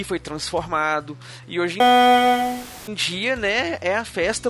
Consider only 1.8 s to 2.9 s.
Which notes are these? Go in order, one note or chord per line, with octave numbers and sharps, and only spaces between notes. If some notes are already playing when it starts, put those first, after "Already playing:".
Already playing: B3